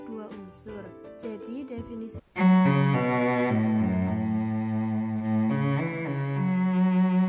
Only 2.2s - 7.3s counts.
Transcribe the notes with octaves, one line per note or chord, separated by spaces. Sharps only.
F#3
C#3
B2
A2
F#2
A2
A2
C#3
E3
C#3
F#3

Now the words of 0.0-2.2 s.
dua unsur. Jadi definisi